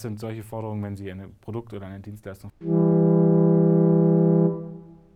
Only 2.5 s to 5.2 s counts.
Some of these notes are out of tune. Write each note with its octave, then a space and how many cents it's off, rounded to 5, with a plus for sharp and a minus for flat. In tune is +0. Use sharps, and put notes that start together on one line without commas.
E3 +15 G3 +25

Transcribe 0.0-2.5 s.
sind solche Forderungen, wenn Sie ein Produkt oder eine Dienstleistung